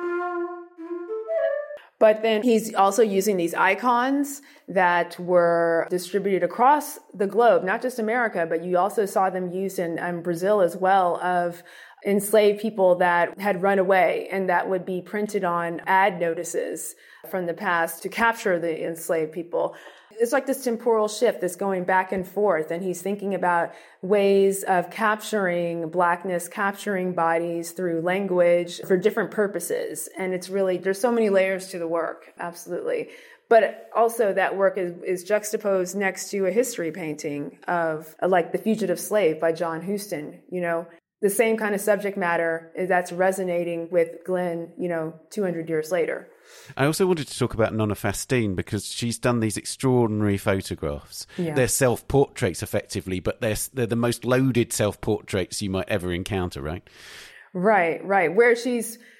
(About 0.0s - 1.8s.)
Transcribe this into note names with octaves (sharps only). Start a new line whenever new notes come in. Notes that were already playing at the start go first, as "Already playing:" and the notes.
Already playing: F4
E4
F4
A4
E5
C#5
D5